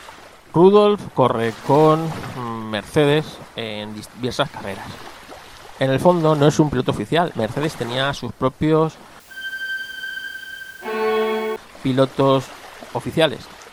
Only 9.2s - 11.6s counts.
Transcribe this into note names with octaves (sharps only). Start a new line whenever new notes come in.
G6
A3 F#4 C#6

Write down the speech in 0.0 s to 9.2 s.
Rudolf corre con Mercedes en diversas carreras. En el fondo no es un piloto oficial, Mercedes tenía sus propios